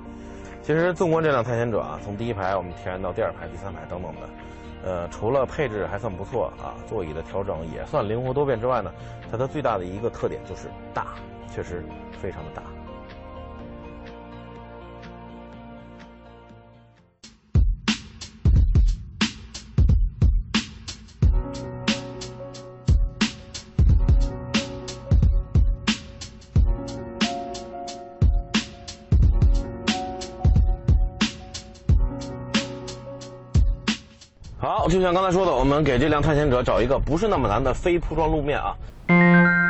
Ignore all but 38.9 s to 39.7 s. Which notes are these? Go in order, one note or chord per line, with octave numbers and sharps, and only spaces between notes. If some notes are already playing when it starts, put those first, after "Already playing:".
F3 C7
A#6
G6
F6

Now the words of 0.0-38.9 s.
其实纵观这辆探险者啊，从第一排我们体验到第二排、第三排等等的，呃，除了配置还算不错啊，座椅的调整也算灵活多变之外呢，它的最大的一个特点就是大，确实非常的大。就像刚才说的，我们给这辆探险者找一个不是那么难的非铺装路面啊。